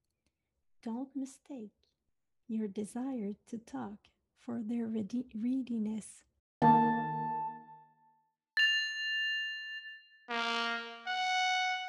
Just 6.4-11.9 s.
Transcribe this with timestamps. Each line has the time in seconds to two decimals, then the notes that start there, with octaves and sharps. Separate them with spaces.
6.62 D#3 A#3 A5
8.57 A6 F7
10.29 A#3
11.07 F#5